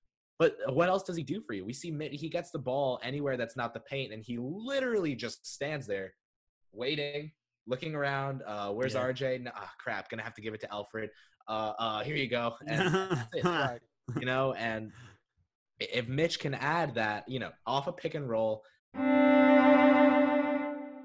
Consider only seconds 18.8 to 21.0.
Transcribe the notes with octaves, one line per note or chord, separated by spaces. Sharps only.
C4 D4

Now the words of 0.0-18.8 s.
But what else does he do for you? We see Mitch, he gets the ball anywhere that's not the paint, and he literally just stands there, waiting, looking around. Uh, where's yeah. RJ? No, oh, crap, gonna have to give it to Alfred. Uh, uh, here you go. And you know, and if Mitch can add that, you know, off a pick and roll,